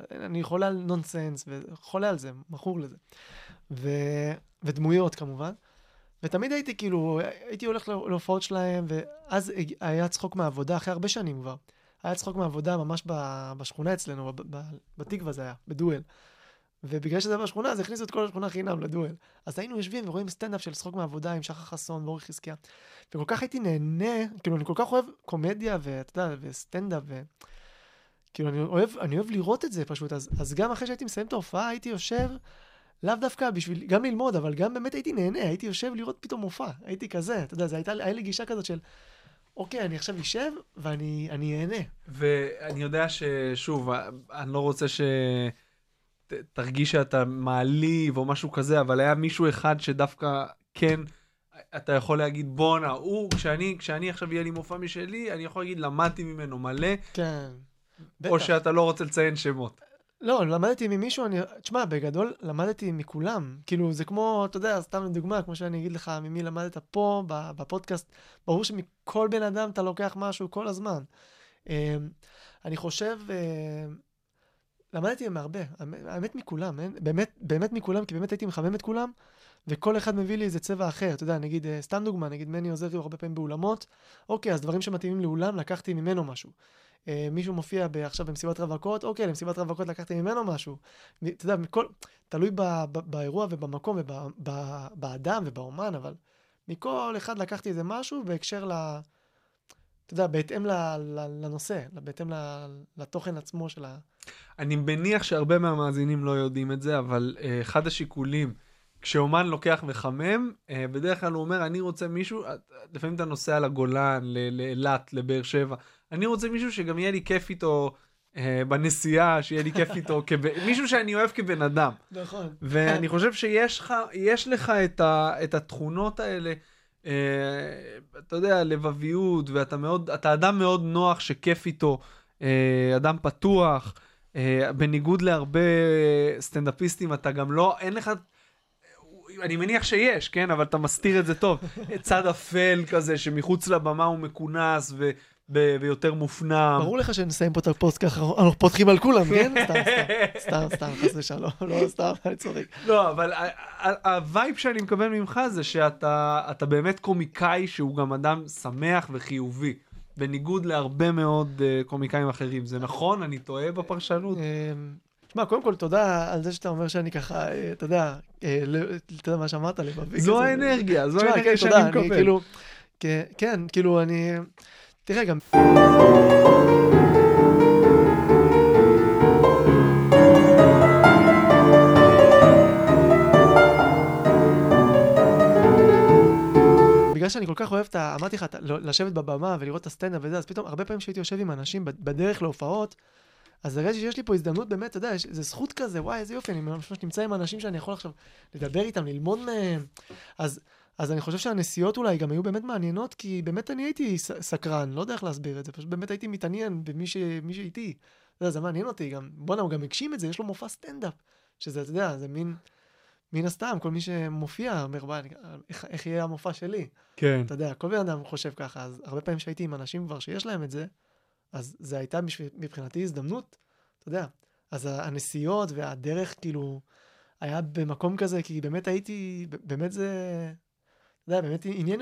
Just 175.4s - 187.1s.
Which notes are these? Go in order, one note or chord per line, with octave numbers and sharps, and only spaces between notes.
E1 D#2 D3 F3 G5
D5
E2 B2 F#3 C5
C#5
C#5
G1 F#2 D3 F3 C5
A#4
F1 E2 C3 D#3 F#3 G#4
A4
G1 G2 E3 A4
A#4
F1 D#2 C#3 E3 A4
G#4
D#2 D3 F#3 A4
A#4
B1 A2 F3 A4
A4
D2 C3 D#3 A#4
C5
C#2 C#3 F3
G#1 G2 E3 C#5
C#5
F#1 F2 C#3 F3 D#5
E5
A#1 G#2 E3 F5
E5
G1 F2 D3 F3 D5
D5
A#1 A2 F#3 D5
C#5
D5
C2 C3 E3 D#5
D#2 C#3 F3 D#5
E5
D2 C3 D#3 F#3 D5
F5
F#1 F#2 D#3 F5
G1 F2 D3 F#3 D#5
C#2 B2 F#3 D5
C#5
G#1 G2 D3 D#5
D#5
G#4
C2 B2 F#3 A4
A4
G#4
A4
D2 C3 E3 A4
D2 C#3 F3 A4
A4